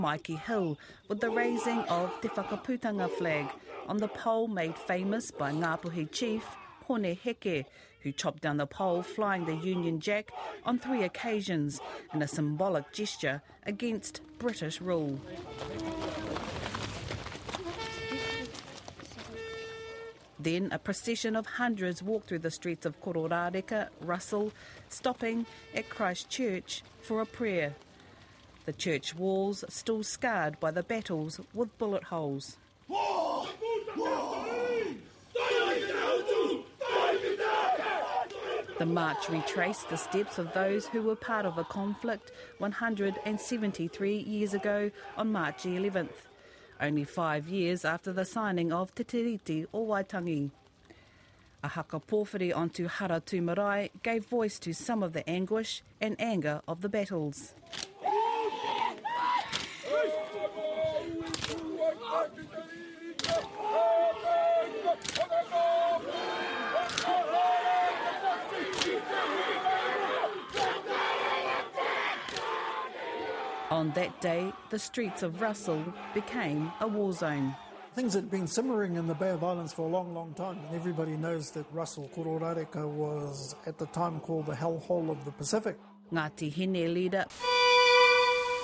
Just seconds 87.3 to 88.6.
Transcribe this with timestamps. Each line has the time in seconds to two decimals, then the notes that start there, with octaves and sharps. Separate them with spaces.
87.42 B4 D6